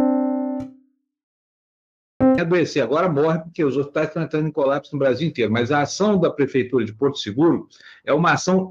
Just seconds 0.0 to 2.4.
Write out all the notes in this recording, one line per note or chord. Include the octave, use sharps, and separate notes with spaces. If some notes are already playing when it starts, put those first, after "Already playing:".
Already playing: C4 D4
C4